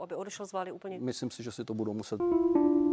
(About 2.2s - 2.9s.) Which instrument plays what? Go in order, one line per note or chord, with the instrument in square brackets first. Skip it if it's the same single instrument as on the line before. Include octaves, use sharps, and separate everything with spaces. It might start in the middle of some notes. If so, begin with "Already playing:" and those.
Already playing: [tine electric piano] F4
E4
D4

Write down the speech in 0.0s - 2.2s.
aby odešel z vlády úplně? Myslím si, že si to budou muset